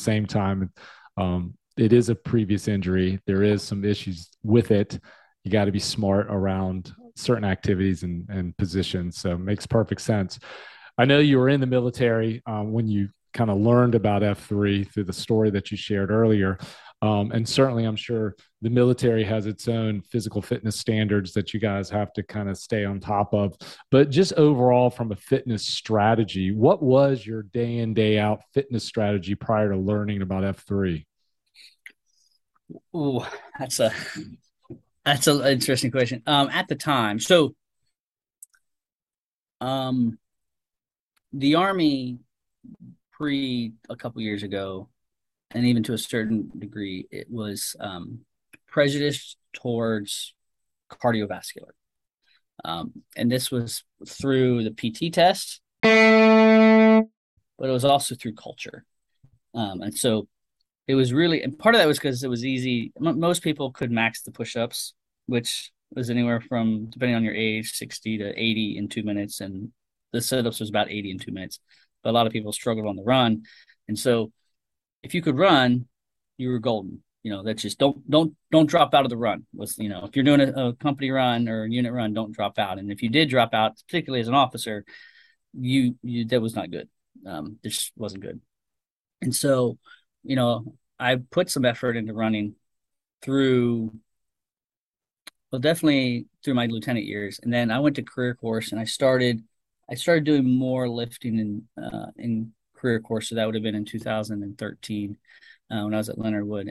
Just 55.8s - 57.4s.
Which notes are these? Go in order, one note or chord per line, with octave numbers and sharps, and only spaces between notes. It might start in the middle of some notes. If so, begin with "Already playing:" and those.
A3